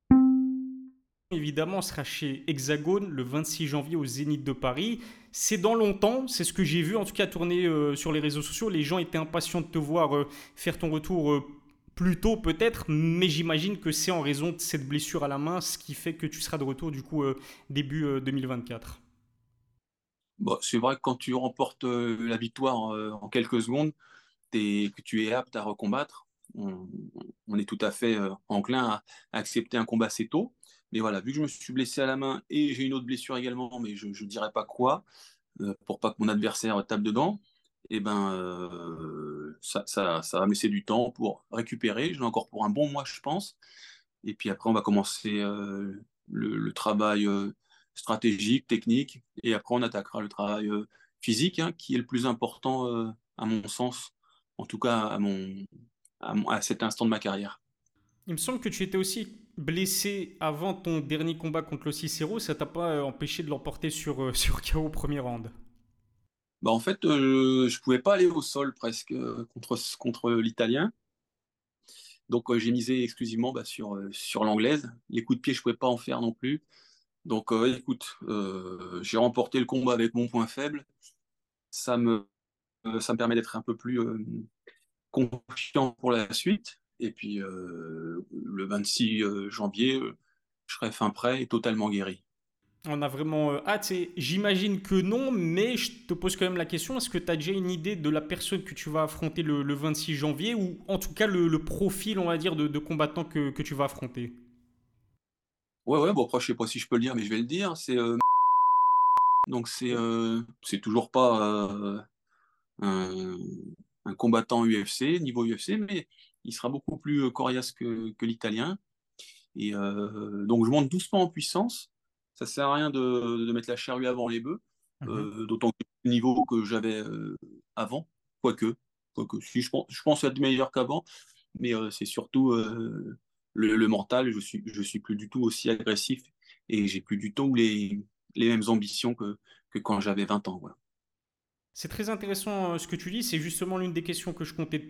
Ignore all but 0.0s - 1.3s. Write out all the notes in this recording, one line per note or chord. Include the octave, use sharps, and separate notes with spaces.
C4